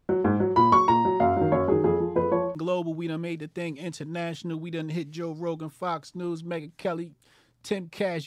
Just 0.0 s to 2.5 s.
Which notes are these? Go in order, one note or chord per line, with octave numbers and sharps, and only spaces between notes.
F#3
G#2
F#3
A#2 B5
F#3 C#6
A#2 A#5
F#3
F#2 F5
D#3 F#3
F#2 C#5
D#3 F#3 G#4
F2 G#4
F3
F2 B4
F3 C#5